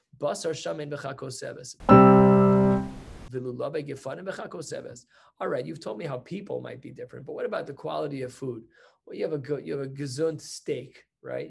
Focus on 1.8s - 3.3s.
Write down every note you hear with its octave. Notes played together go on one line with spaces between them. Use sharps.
C3 G3 C4 E6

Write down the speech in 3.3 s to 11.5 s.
Vilulabe gefanim bechakoseves. All right, you've told me how people might be different, but what about the quality of food? Well, you have a good, you have a gesund steak right?